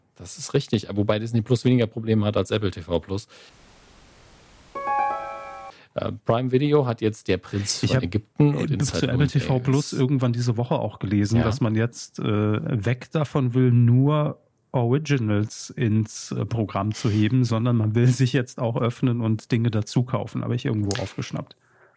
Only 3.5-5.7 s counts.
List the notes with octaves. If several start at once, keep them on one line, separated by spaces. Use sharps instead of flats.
C#5
G#5
G5
E5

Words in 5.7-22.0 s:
Äh, Prime Video hat jetzt der Prinz von Ägypten und Inside zu Apple TV Plus irgendwann diese Woche auch gelesen, ja. dass man jetzt äh, weg davon will, nur Originals ins äh, Programm zu heben, sondern man will sich jetzt auch öffnen und Dinge dazu kaufen. Habe ich irgendwo aufgeschnappt.